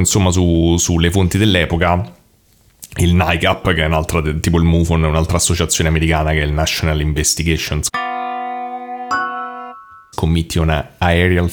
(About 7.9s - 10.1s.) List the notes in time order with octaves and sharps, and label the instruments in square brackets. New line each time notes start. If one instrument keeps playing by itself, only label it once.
[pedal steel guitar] B3 F4 [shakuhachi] F#5 [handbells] D6 A6
[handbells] C#6 [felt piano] E6 F#6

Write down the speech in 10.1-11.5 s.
Committee on Aerial